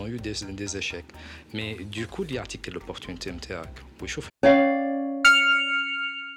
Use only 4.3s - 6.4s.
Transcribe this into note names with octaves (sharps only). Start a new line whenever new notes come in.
C#4 C#5 D5 F5
F6 C#7 F7